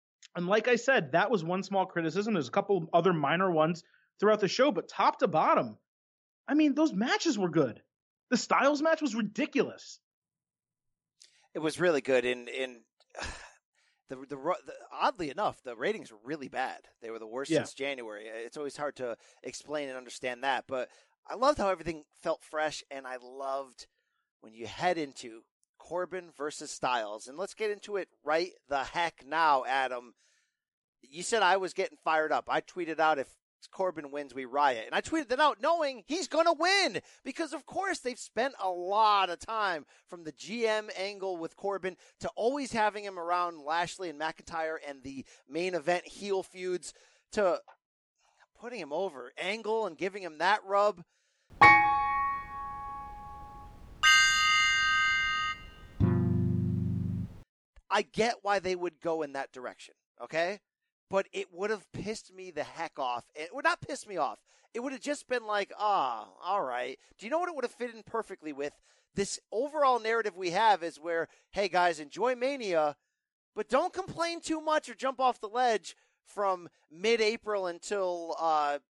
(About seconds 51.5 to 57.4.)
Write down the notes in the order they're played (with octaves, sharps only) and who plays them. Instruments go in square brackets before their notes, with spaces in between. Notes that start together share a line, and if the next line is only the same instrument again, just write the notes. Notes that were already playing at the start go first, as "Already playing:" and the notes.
[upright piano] G#5 C#6 A#6 C#7
[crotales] D#6 G6 A#6 C7 F7 F#7
[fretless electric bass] G2 B2 F3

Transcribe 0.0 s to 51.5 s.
And like I said, that was one small criticism. There's a couple other minor ones throughout the show, but top to bottom, I mean, those matches were good. The Styles match was ridiculous. It was really good, and and the, the, the oddly enough, the ratings were really bad. They were the worst Yeah. since January. It's always hard to explain and understand that, but I loved how everything felt fresh, and I loved when you head into Corbin versus Styles, and let's get into it right the heck now, Adam. You said I was getting fired up. I tweeted out if Corbin wins, we riot. And I tweeted that out knowing he's going to win because, of course, they've spent a lot of time from the GM angle with Corbin to always having him around Lashley and McIntyre and the main event heel feuds to putting him over Angle and giving him that rub.